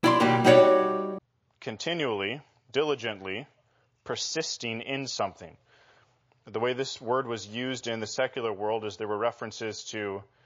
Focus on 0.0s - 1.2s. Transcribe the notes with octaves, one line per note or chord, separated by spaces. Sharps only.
E4 D5 C6
B2 D#3 G3 A#3
G3 D#4 F#4 G4 C#5 D5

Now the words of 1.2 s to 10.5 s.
continually, diligently, persisting in something. The way this word was used in the secular world is there were references to